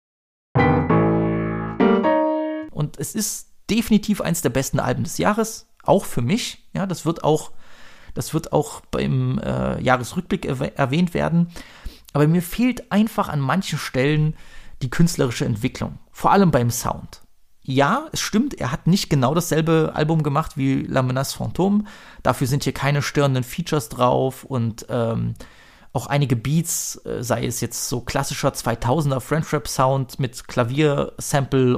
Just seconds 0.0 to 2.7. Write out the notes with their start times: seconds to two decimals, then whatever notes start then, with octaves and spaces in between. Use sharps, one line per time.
0.55 F1 D3 D#3 B3 G5 B6
0.90 A1 E3 A3 C#6
1.80 G3 A3 A#3
2.03 D#4 C#5 A#5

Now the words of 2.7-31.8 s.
Und es ist definitiv eins der besten Alben des Jahres, auch für mich. Ja, das wird auch das wird auch beim äh, Jahresrückblick erwäh erwähnt werden. Aber mir fehlt einfach an manchen Stellen die künstlerische Entwicklung, vor allem beim Sound. ja, es stimmt, er hat nicht genau dasselbe Album gemacht wie La Menace Fantôme. Dafür sind hier keine störenden Features drauf und ähm, auch einige Beats, äh, sei es jetzt so klassischer 2000er French Rap Sound mit Klaviersample